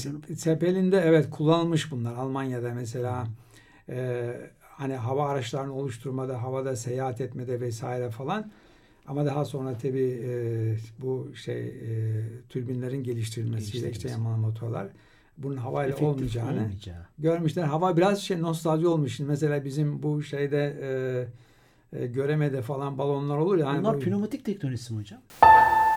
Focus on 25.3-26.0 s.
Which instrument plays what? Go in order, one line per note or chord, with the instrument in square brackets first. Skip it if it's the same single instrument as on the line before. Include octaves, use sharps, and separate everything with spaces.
[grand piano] A5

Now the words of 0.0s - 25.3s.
Zeppelin'de evet kullanılmış bunlar. Almanya'da mesela e, hani hava araçlarını oluşturmada, havada seyahat etmede vesaire falan. Ama daha sonra tabii e, bu şey e, türbinlerin geliştirilmesiyle işte yamalı motorlar bunun havayla Efektif olmayacağını olmayacağı. görmüşler. Hava biraz şey nostalji olmuş. Şimdi mesela bizim bu şeyde e, e, göremede falan balonlar olur ya. Yani Bunlar böyle, pneumatik teknolojisi mi hocam?